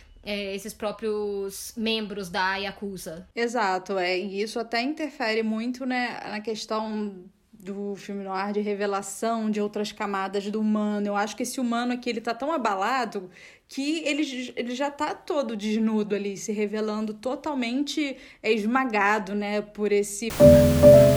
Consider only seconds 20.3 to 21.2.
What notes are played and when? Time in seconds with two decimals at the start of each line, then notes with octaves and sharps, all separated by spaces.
20.40 E2 D3 G#3 B3 D5
20.83 C3 G#3 B3 D5
20.93 E5